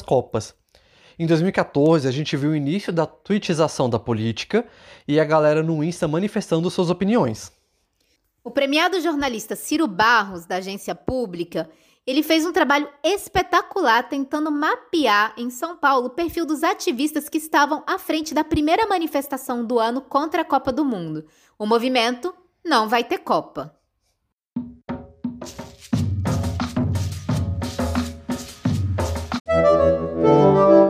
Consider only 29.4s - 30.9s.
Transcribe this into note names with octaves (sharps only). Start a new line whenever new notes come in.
E2 E5
E2 D5
E2 C#5
E2
E2
D3 A4
G3
G3 G4
E4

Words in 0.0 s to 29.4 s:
Copas, em 2014, a gente viu o início da twittização da política e a galera no Insta manifestando suas opiniões. O premiado jornalista Ciro Barros, da agência pública, ele fez um trabalho espetacular tentando mapear em São Paulo o perfil dos ativistas que estavam à frente da primeira manifestação do ano contra a Copa do Mundo. O movimento Não Vai Ter Copa.